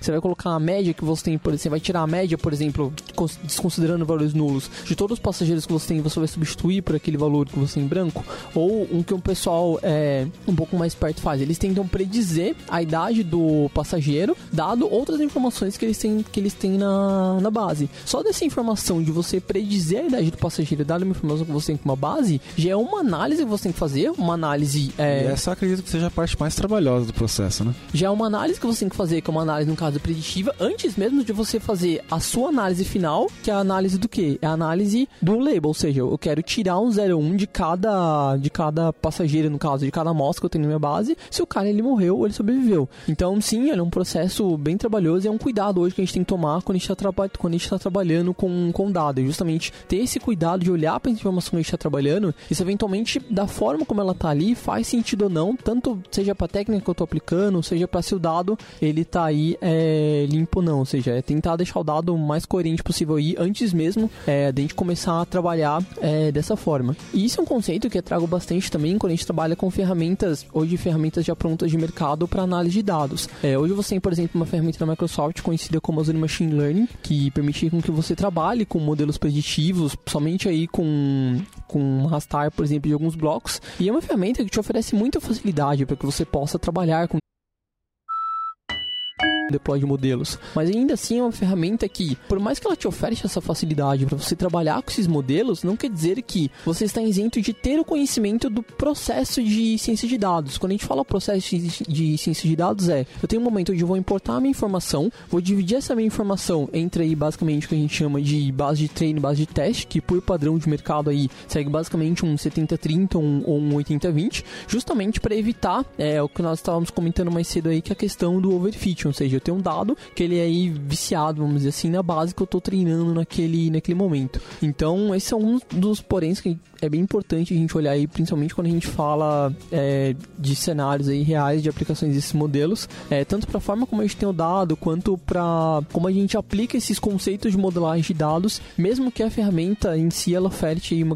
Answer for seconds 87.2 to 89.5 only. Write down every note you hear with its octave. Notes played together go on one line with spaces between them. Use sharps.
E6
B6 F#7
D#4 F#5 G#6 C#7 F#7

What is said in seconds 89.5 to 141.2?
deploy de modelos. Mas ainda assim é uma ferramenta que, por mais que ela te ofereça essa facilidade para você trabalhar com esses modelos, não quer dizer que você está isento de ter o conhecimento do processo de ciência de dados. Quando a gente fala processo de, de ciência de dados é, eu tenho um momento onde eu vou importar a minha informação, vou dividir essa minha informação entre aí basicamente o que a gente chama de base de treino, base de teste, que por padrão de mercado aí segue basicamente um 70-30 ou um, ou um 80-20, justamente para evitar é, o que nós estávamos comentando mais cedo aí, que é a questão do overfit, ou seja, eu tenho um dado que ele é aí viciado, vamos dizer assim, na base que eu estou treinando naquele, naquele momento. Então, esse é um dos poréns que é bem importante a gente olhar aí, principalmente quando a gente fala é, de cenários aí reais de aplicações desses modelos, é, tanto para a forma como a gente tem o dado, quanto para como a gente aplica esses conceitos de modelagem de dados, mesmo que a ferramenta em si ela oferte uma